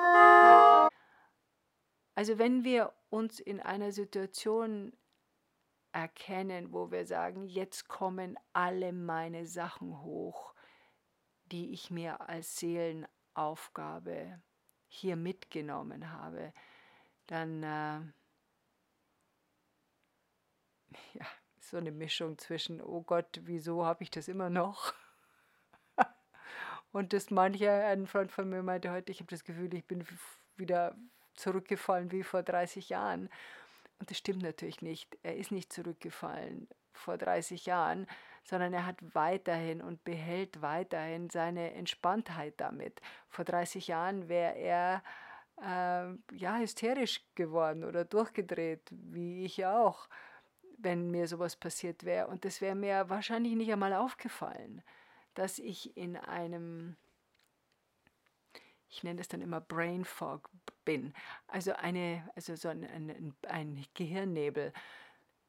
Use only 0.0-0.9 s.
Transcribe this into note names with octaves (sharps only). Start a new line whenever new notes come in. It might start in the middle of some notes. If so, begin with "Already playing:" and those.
Already playing: F4
G#4
A#3
D#4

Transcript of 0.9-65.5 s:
Also wenn wir uns in einer Situation erkennen, wo wir sagen, jetzt kommen alle meine Sachen hoch, die ich mir als Seelenaufgabe hier mitgenommen habe, dann äh, ja, so eine Mischung zwischen, oh Gott, wieso habe ich das immer noch? Und das mancher, ein Freund von mir meinte heute, ich habe das Gefühl, ich bin wieder zurückgefallen wie vor 30 Jahren. Und das stimmt natürlich nicht. Er ist nicht zurückgefallen vor 30 Jahren, sondern er hat weiterhin und behält weiterhin seine Entspanntheit damit. Vor 30 Jahren wäre er äh, ja hysterisch geworden oder durchgedreht, wie ich auch, wenn mir sowas passiert wäre. Und das wäre mir wahrscheinlich nicht einmal aufgefallen, dass ich in einem ich nenne das dann immer Brain Fog bin, also eine, also so ein, ein, ein Gehirnnebel,